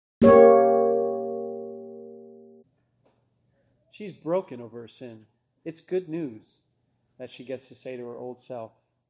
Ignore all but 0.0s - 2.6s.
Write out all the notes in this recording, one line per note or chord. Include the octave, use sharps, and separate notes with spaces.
A#3 G4 C#5